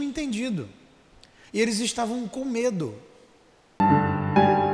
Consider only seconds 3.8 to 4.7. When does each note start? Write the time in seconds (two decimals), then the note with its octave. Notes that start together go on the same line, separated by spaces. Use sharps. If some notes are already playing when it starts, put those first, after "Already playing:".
Already playing: G2 A5
3.90 D3
4.36 G3 G#5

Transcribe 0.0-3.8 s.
entendido. E eles estavam com medo.